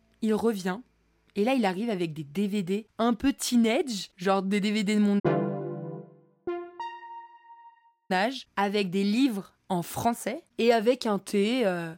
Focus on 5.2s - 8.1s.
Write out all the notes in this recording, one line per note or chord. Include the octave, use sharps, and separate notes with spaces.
D3 E3 G3 F4 B4
F4
A#5